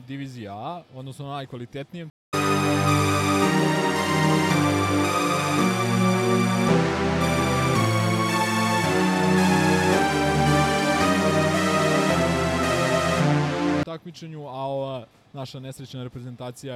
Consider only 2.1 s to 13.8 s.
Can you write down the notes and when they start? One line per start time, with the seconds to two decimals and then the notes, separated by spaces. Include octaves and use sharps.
2.33 G2 D3 G3 D#6
2.87 D6
3.41 F#2 D#3 G3 A#5
3.95 C6
4.49 G2 D3 F3 D6
5.04 D#6
5.58 A#2 F#3 D6
6.67 E2 C3 E3 G3
7.21 D6
7.75 A2 F3 C#6
8.29 A5
8.83 F#2 D#3 F#3 A5
9.37 G#5
9.92 D#2 D3 G3 G5
10.46 D5
11.00 F#2 D#3 G3 D#5
11.54 E5
12.08 E2 C3 F3 E5
12.63 D#5
13.17 F2 D3 F3